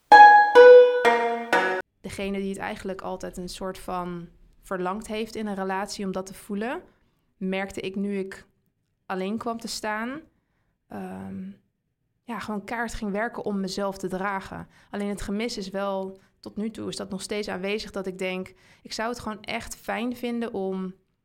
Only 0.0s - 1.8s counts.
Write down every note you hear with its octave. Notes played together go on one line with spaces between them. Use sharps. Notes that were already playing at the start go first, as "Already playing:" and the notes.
G#5
B4
A#3
F#3